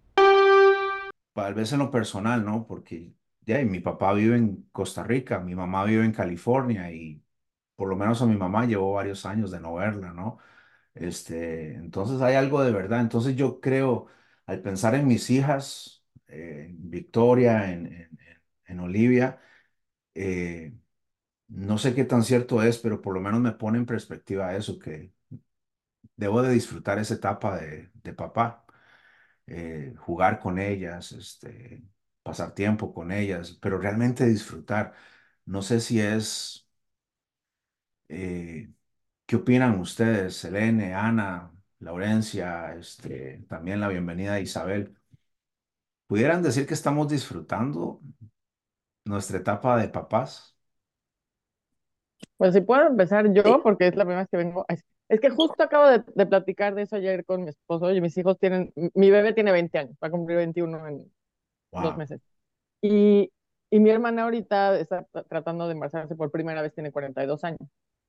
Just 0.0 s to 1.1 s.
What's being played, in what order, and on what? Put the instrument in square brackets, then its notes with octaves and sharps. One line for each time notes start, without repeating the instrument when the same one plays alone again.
[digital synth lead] G4